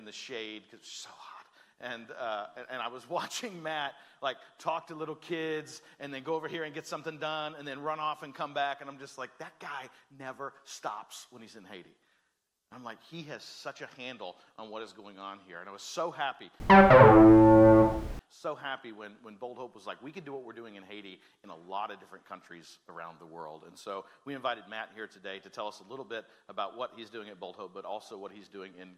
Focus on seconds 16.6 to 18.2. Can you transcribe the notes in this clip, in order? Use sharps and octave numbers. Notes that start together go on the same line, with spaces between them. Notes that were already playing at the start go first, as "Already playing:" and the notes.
G3
C3
A2